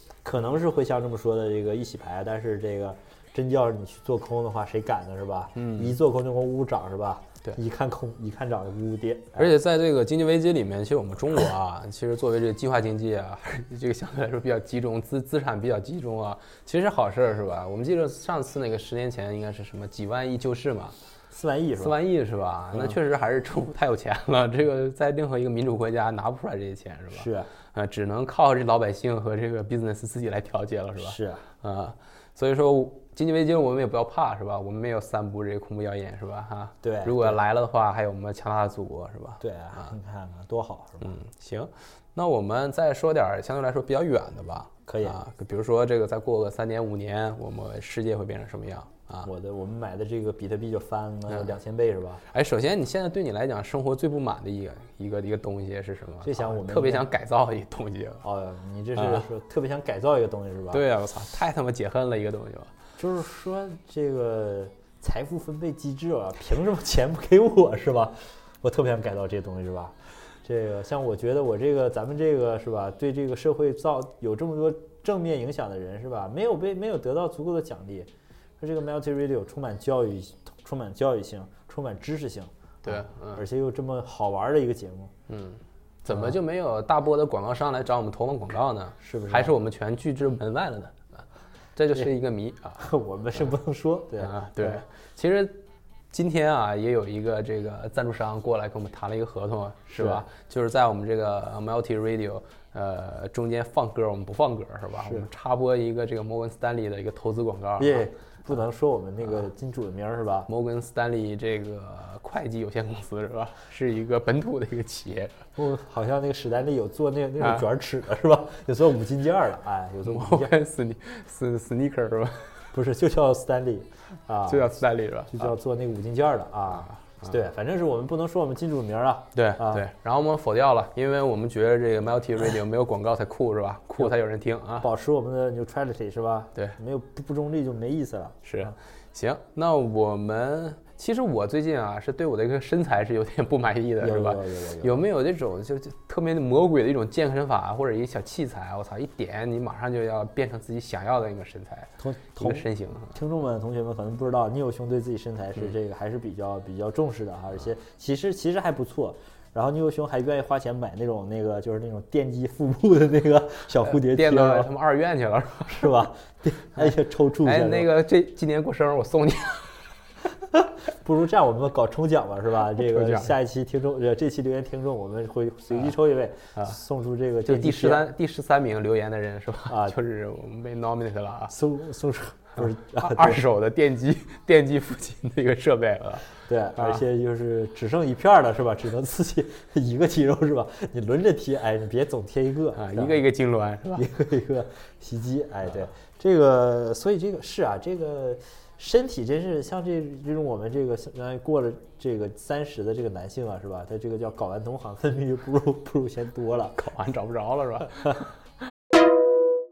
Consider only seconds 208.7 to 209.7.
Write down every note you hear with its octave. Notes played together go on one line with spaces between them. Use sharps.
E4 F4 B4 D#5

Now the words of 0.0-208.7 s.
可能是会像这么说的这个一洗牌，但是这个真叫你去做空的话，谁敢呢？是吧？嗯一做空就给我呜呜涨是吧？对一看空，一看涨就呜呜跌。哎而且在这个经济危机里面，其实我们中国啊， 其实作为这个计划经济啊，这个相对来说比较集中，资资产比较集中啊，其实好事儿是吧？我们记得上次那个十年前应该是什么几万亿救市嘛，四万亿是吧？四万亿是吧？那嗯确实还是政府太有钱了， 这个在任何一个民主国家拿不出来这些钱是吧？是啊，只能靠这老百姓和这个 business 自己来调节了是吧？是，啊，所以说经济危机我们也不要怕是吧？我们没有散布这个恐怖谣言是吧？哈，对如果来了的话，还有我们强大的祖国是吧？对啊，你看看多好是吧？嗯，行，那我们再说点相对来说比较远的吧。可以啊，比如说这个再过个三年五年，我们世界会变成什么样？啊我的我们买的这个比特币就翻了嗯两千倍是吧？哎，首先你现在对你来讲，生活最不满的一个一个一个东西是什么？啊最想我们特别想改造一个东西。哦，你这是啊说特别想改造一个东西是吧？，对啊，我操，太他妈解恨了一个东西了。就是说这个财富分配机制啊，凭什么钱不给我是吧？我特别想改造这些东西是吧？这个像我觉得我这个咱们这个是吧，对这个社会造有这么多正面影响的人是吧？没有被没有得到足够的奖励，说这个 Multi Radio 充满教育、充满教育性、充满知识性，对而且又这么好玩的一个节目，嗯，怎么就没有大波的广告商来找我们投放广告呢？是不是还是我们全拒之门外了呢？啊，这就是一个谜啊。我们是不能说对啊，对，其实今天啊，也有一个这个赞助商过来跟我们谈了一个合同，是吧？就是在我们这个 Multi Radio 呃中间放歌，我们不放歌是吧？我们插播一个这个摩根斯丹利的一个投资广告啊。耶，不能说我们那个金主的名儿是吧？摩根斯丹利这个会计有限公司是吧？是一个本土的一个企业。不，好像那个史丹利有做那那啊种卷尺的是吧？有做五金件儿的，哎，有做摩根斯尼斯斯尼克是吧？不是就叫斯丹利啊，就叫斯丹利是吧？就叫做那个五金件儿的啊。对，反正是我们不能说我们金主名儿啊。对啊对，然后我们否掉了，因为我们觉得这个 Multi Radio 没有广告才酷是吧？酷才有人听啊。保持我们的 neutrality 是吧？对没有不不中立就没意思了。是，行，那我们其实我最近啊是对我的一个身材是有点不满意的，是吧？有有有有有没有这种就就特别魔鬼的一种健身法或者一个小器材？我操，一点你马上就要变成自己想要的那个身材，同同身形。听众们、同学们可能不知道，聂友兄对自己身材嗯是这个还是比较比较重视的哈，而且其实其实还不错。然后聂友兄还愿意花钱买那种那个就是那种电击腹部的那个小蝴蝶 贴垫到儿他们二院去了，是吧？是吧？电而且抽搐哎，那个这今年过生日我送你，不如这样，我们搞抽奖吧，是吧？这个下一期听众，呃，这期留言听众，我们会随机抽一位，送出这个就第十三第十三名留言的人是吧？啊就是我们被 nominate 了啊。送送出，不是啊二二手的电机电机附近的一个设备了，对，而且就是只剩一片儿了，是吧？只能刺激 一个肌肉，是吧？你轮着贴，哎，你别总贴一个啊，一个一个痉挛是吧？一个一个袭击，哎，对，这个，所以这个是啊，这个身体真是像这这种我们这个相当于过了这个三十的这个男性啊，是吧？他这个叫睾丸酮含分泌不如不如先多了， 睾丸找不着了是吧